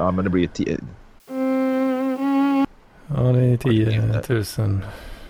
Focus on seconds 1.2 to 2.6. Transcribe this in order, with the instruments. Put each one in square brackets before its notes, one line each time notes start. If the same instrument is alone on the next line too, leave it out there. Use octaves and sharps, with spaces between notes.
[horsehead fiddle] C4
C#4